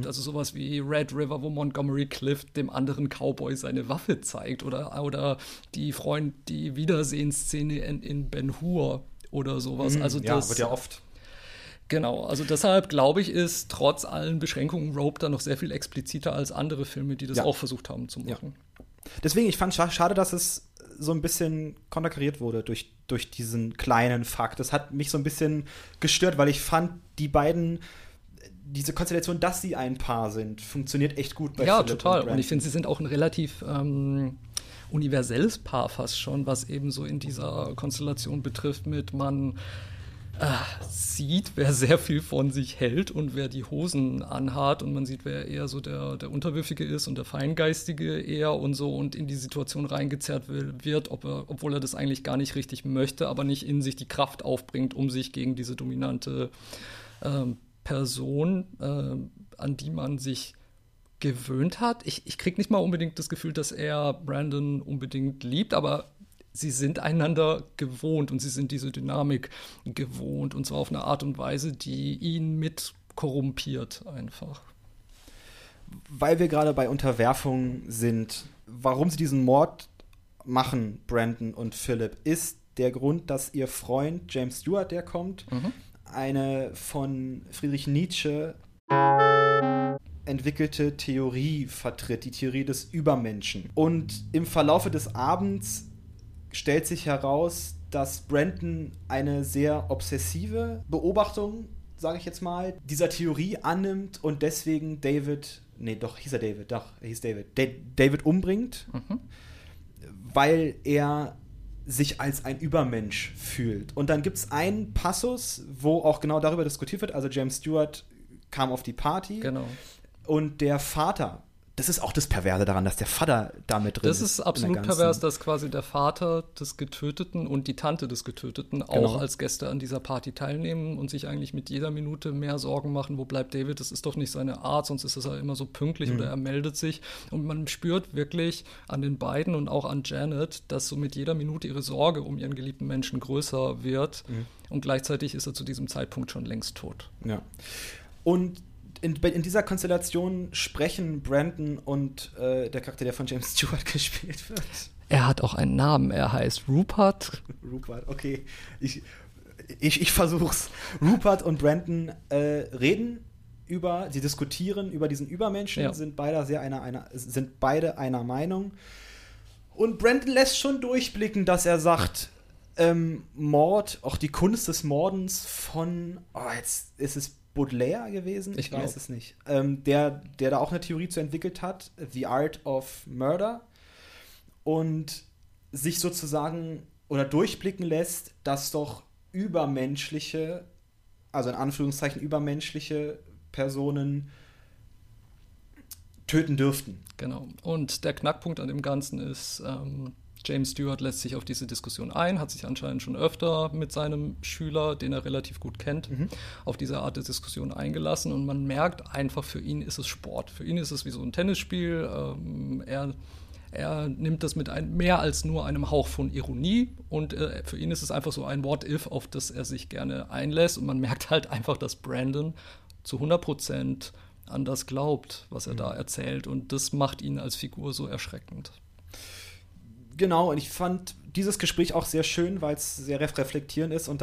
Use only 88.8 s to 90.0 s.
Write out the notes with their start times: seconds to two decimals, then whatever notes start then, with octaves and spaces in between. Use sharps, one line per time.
88.90 C#3 E4
89.19 A4
89.61 C4